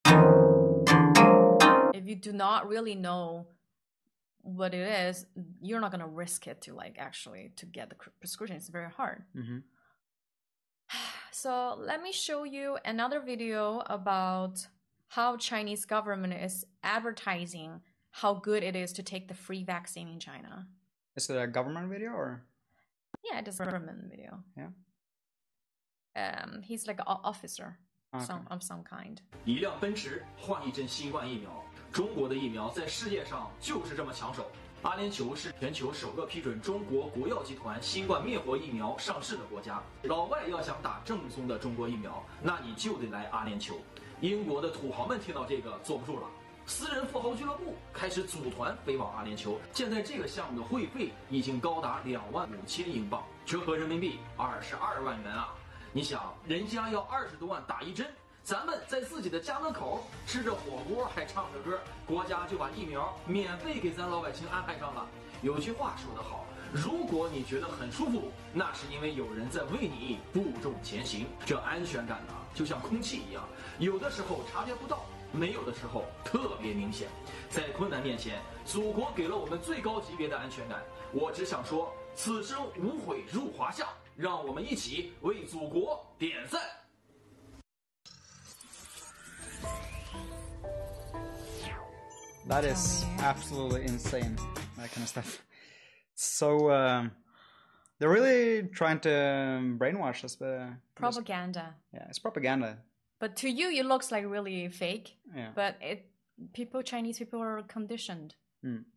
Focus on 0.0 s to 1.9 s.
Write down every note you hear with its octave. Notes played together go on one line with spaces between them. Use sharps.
F2 D#3 E3 B3 C#4 D#4
E2 D3 D5 C6
F3 F#3 G#3 A#3
C4 C#4 D#4 F4 D5 G5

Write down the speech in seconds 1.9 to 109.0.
If you do not really know what it is, you're not gonna risk it to like actually to get the prescription. It's very hard. hmm So let me show you another video about how Chinese government is advertising how good it is to take the free vaccine in China. Is it a government video or? Yeah, it is a government video. Yeah. Um, he's like an officer. Some of some kind. 一辆奔驰换一针新冠疫苗，中国的疫苗在世界上就是这么抢手。阿联酋是全球首个批准中国国药集团新冠灭活疫苗上市的国家。老外要想打正宗的中国疫苗，那你就得来阿联酋。英国的土豪们听到这个坐不住了，私人富豪俱乐部开始组团飞往阿联酋。现在这个项目的会费已经高达两万五千英镑，折合人民币二十二万元啊！你想，人家要二十多万打一针，咱们在自己的家门口吃着火锅还唱着歌，国家就把疫苗免费给咱老百姓安排上了。有句话说得好，如果你觉得很舒服，那是因为有人在为你负重前行。这安全感呢，就像空气一样，有的时候察觉不到，没有的时候特别明显。在困难面前，祖国给了我们最高级别的安全感。我只想说，此生无悔入华夏。让我们一起为祖国点赞。That is absolutely insane. That kind of stuff. So um, they're really trying to um, brainwash us, but Propaganda. yeah, it's propaganda. But to you, it looks like really fake. Yeah. But it, people, Chinese people are conditioned Mm.